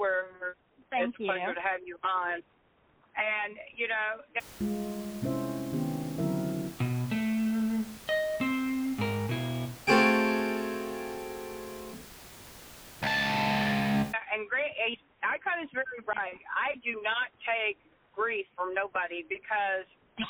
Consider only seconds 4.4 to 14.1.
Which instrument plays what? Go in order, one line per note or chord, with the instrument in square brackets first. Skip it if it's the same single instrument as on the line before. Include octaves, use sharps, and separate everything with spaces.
[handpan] G3 G#3 F4
C3 C4 C#4 E4 C5 E5
D#3 B3 C#4 G4
D3 F#3 C4 E4 A#4 E5
[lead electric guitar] B2
A3
D#5
C4
G#2 A#4
B2 E4
[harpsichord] A3 C4 F4 F#4 G#4 G5
[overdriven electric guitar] C#2 A5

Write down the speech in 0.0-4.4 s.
We're Thank it's you. a pleasure to have you on. And you know,